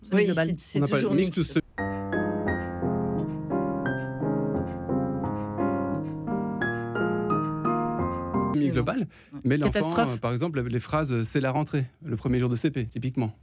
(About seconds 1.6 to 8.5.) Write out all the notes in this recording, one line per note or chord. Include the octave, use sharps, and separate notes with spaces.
G2 A#6
F3 G#3 D#4 G#6
F2 A#6
C3 F3 G#3
D#3
G3 C#4 F4
C3 G6
D#3 G#3 C#4
F2
C#3 G3 C4 F4
G#2
G3 C#4 F4
D#3
G3 A#3
A#2 G#6
G#3 F6
F3
D#3 D#6
A#3 F4 D#6
F2 C6
C3 G3 A#3 C6